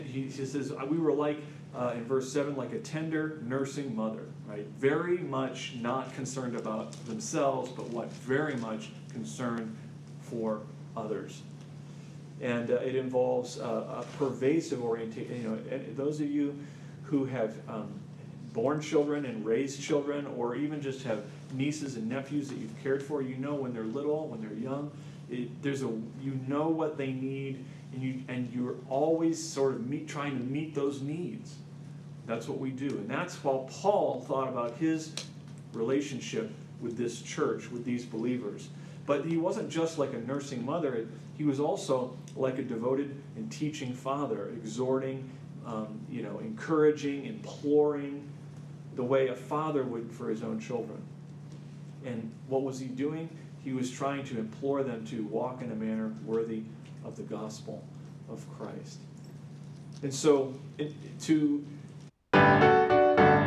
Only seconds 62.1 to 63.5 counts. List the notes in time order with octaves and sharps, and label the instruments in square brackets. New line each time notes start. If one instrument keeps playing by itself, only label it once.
[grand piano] A1 G2 D3 G4 B4
F#4 A4
D4 F#4
A1 G2 D3 F#4 A4